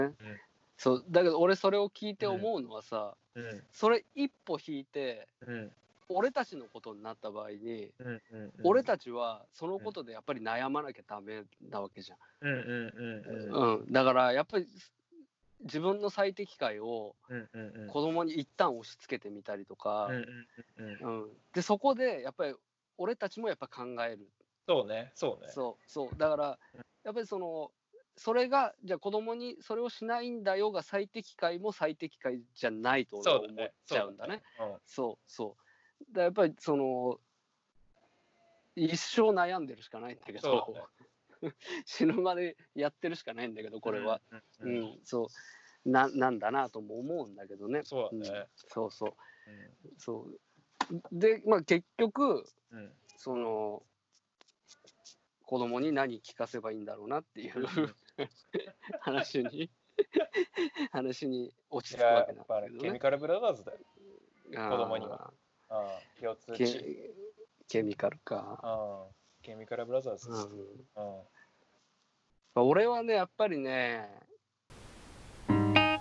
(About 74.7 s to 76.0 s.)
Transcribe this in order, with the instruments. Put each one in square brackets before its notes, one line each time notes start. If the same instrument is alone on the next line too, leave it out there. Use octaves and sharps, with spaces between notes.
[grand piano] G#2 G3
[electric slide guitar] D#4 [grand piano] G#5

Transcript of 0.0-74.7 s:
うんそうだけど俺それを聞いて思うのはさ、うんそれ一歩引いてうん俺たちのことになった場合に、うんうんうん、俺たちはそのことでやっぱり悩まなきゃダメなわけじゃん。うんうんうんうん。うん、だからやっぱり自分の最適解をうんうんうん。子供に一旦押し付けてみたりとか、うんうんうんうん。うん。でそこでやっぱり俺たちもやっぱ考える、そうね。そうね。そうそう。だからやっぱりそのそれがじゃあ子供にそれをしないんだよが最適解も最適解じゃないと俺は思っそうだね。ちゃうんだね。うんそう。そう。だからやっぱりその一生悩んでるしかないんだけそど、死ぬまでやってるしかないんだけどこれは、うんううん。んそう。ななんだなとも思うんだけどね。そうだね。そうそう。うん。そう。でまあ結局うん。その子供に何聞かせばいいんだろうなっていう話に話に落ち着くわけなんいややっぱだけどねりケミカルブラザーズだよ。子供にはああ共通ケ値ケミカルか、ああケミカルブラザーズ。ですうん。うん俺はねやっぱりね